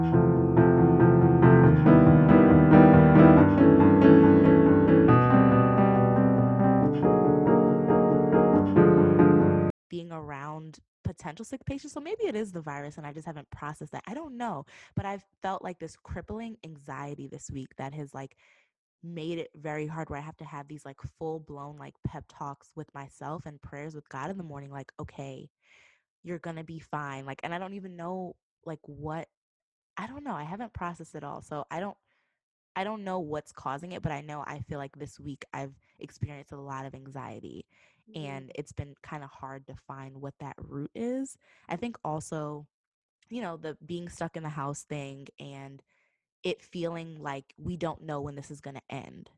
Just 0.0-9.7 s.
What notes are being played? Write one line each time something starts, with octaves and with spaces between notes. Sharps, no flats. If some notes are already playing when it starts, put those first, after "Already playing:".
Already playing: E2
C3 F3 A3
E2
C3 F3 A3
E2
C3 F3 A3
E2
C3 F3 A3
D#2
D#3 G3 B3 E4
D#2
D#3 G3 B3 E4
D#2
D#3 G3 B3 E4
D#2
D#3 G3 B3 E4
G2
E3 A3 C#4
G2
E3 A3 C#4
G2
E3 A3 C#4
G2
E3 A3 C#4
B2
G3 C4
B2
G3 C4
B2
G3 C4
B2
G3 C4
D3
F#3 A#3 D#4 G#4
D3
F#3 A#3 D#4 G#4
D3
F#3 A#3 D#4 G#4
D3
F#3 A#3 D#4 G#4
G2
D3 F3 G#3
G2
D3 F3 G#3
G2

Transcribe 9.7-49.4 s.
being around potential sick patients so maybe it is the virus and i just haven't processed that i don't know but i've felt like this crippling anxiety this week that has like made it very hard where I have to have these like full blown like pep talks with myself and prayers with God in the morning like okay you're to be fine like and I don't even know like what I don't know I haven't processed it all so I don't I don't know what's causing it but I know I feel like this week I've experienced a lot of anxiety mm-hmm. and it's been kind of hard to find what that root is I think also you know the being stuck in the house thing and it feeling like we don't know when this is going to end.